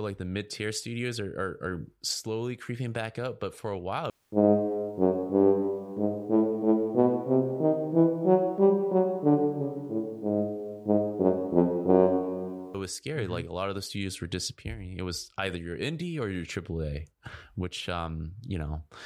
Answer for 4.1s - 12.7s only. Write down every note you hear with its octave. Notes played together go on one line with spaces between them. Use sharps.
G#2
F#2
G2
G#2
A2
A2
B2
C3
D#3
E3
F#3
G3
F#3
D3
C#3
A2
G#2
G#2
F#2
F2
F#2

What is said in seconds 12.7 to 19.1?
it was scary. Mm-hmm. like a lot of the studios were disappearing. It was either your indie or your aaa which um you know